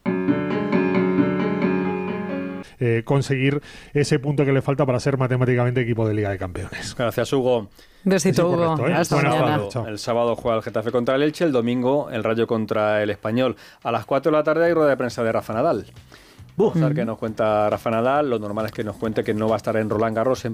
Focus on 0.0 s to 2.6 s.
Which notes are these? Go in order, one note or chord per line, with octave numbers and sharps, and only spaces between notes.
F#2
D3
G#3
F#2
F#2
D3
G#3
F#2
G#4
G#3
C#4